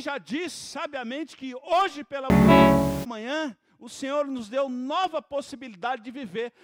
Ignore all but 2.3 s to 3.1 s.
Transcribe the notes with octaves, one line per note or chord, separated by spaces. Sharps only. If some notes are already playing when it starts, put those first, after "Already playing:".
Already playing: D2 C#3 F#3 A3
C#4 E4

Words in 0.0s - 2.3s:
já disse sabiamente que hoje pela